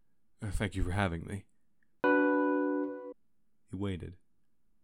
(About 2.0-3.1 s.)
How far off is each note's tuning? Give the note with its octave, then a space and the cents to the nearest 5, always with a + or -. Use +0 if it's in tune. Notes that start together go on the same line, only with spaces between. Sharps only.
D4 -15 F#4 +5 B4 +0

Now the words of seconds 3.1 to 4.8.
He waited.